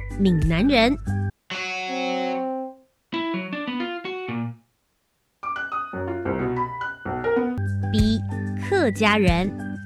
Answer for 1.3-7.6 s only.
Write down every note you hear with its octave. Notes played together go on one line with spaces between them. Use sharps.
F#3 F#4
C4
E4
F#3
D4
B3
F4
F#4
A#2
D6
F#6
D#6
F#2
F4
C2
B2
B5
F#6
B1
A#4
B3